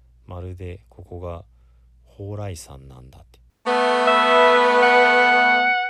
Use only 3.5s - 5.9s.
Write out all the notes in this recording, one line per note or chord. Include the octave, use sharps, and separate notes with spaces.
A3 B3
B4 E5
F#5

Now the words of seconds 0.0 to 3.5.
まるでここが蓬莱山なんだって。